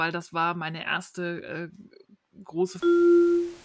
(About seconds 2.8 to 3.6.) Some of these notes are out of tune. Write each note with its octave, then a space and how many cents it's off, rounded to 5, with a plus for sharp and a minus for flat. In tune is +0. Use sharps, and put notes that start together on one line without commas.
F4 -20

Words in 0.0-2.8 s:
weil das war meine erste äh, große